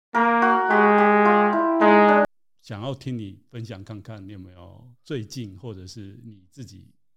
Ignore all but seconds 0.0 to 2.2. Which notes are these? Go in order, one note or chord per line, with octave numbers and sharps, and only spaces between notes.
A#3 A#4
F#4
G#3 G4
G4
F4
E4
G#3 D#4
D4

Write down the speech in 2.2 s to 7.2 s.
想要听你分享看看，你有没有最近或者是你自己